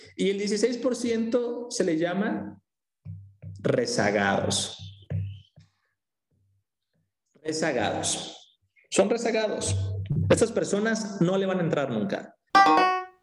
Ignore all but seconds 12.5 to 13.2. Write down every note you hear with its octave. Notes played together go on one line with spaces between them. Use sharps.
G4
D#3
F#4